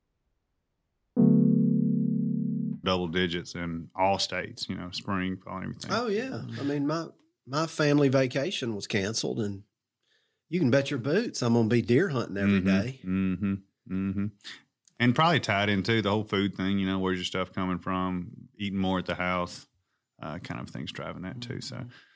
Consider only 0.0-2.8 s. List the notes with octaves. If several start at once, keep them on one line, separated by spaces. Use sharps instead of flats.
D3 F#3 A3 B3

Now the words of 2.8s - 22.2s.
double digits in all states. You know, spring, fall, everything. Oh yeah, I mean my my family vacation was canceled, and you can bet your boots I'm going to be deer hunting every day. Mm-hmm. Mm-hmm. And probably tied into the whole food thing. You know, where's your stuff coming from? Eating more at the house, uh, kind of things driving that too. So,